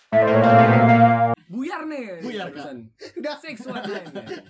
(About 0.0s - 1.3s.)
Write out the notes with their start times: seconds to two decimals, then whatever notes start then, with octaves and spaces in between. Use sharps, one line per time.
0.12 A2 A3 E5
0.22 C5
0.27 A#2 A#3
0.33 C#5
0.42 C3 C4 F5
0.58 B2 B3
0.73 A#2 A#3
0.89 A#2 A#3